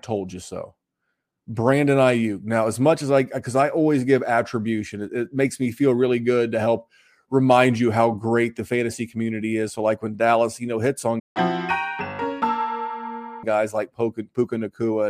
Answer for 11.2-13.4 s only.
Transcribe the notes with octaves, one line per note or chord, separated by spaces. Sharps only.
F3 C4 E4 F#4
G5 A#5 C#6 F#6 A#6 D#7
G1 E7
C#4 A#4
A#3 A5 E6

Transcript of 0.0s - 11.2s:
told you so. Brandon Aiyuk. Now, as much as I, because I always give attribution, it, it, makes me feel really good to help remind you how great the fantasy community is. So, like when Dallas, you know, hits on